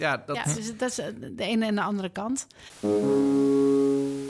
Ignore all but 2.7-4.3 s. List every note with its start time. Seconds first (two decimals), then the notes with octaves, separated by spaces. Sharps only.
2.83 G#2
3.03 C#3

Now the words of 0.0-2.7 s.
Ja, dat, Ja, dus dat is eh, de ene en de andere kant.